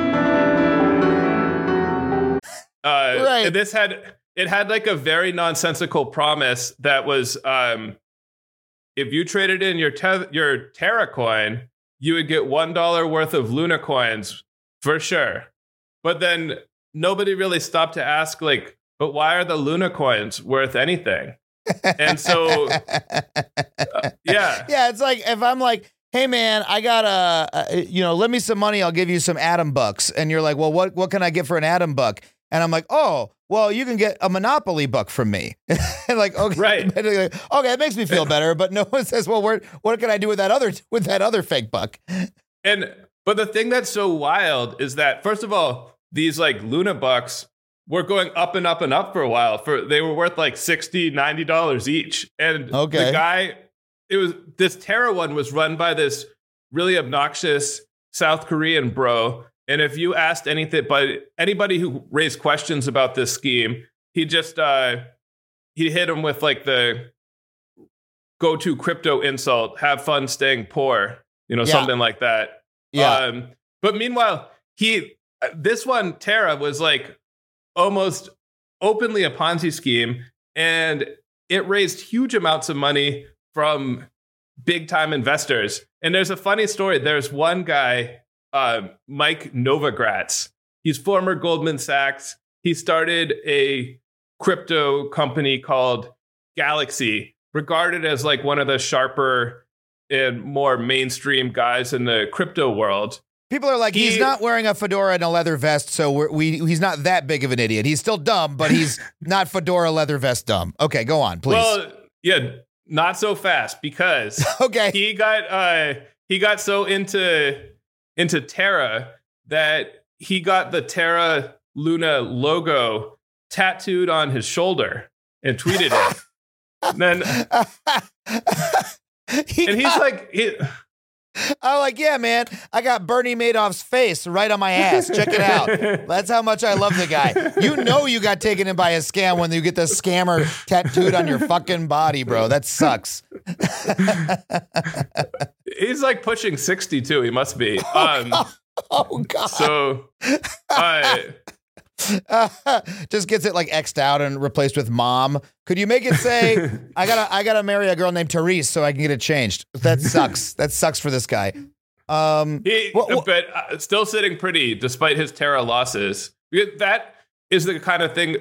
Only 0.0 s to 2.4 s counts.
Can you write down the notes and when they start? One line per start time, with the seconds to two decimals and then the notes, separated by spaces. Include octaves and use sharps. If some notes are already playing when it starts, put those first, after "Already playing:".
Already playing: F#2 B2 E4
0.13 E3 D4
0.25 E4
0.35 G3 D4
0.57 F#2 E4
0.72 A4
0.79 F#2 G4
1.02 E3 F#4
1.23 A3 E4
1.46 F#2
1.67 E2 F#4
1.90 C3
2.12 E3 G4